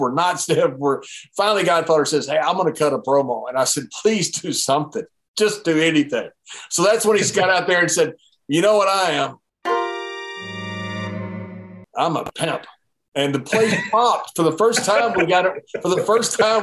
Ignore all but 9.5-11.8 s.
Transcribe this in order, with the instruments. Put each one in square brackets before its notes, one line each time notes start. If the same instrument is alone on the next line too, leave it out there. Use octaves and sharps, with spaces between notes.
[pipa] F4 C6 [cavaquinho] G4 A#4 [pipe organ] A#5 D6
[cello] G#2 F#3